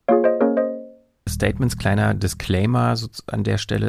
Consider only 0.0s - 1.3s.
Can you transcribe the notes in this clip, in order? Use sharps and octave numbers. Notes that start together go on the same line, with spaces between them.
A#3 F4 G#4 C#5 F5
C5 D#5
A#3 C#4 G#4 A#4 C#5
C5 D#5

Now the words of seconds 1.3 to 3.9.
Statements, kleiner Disclaimer an der Stelle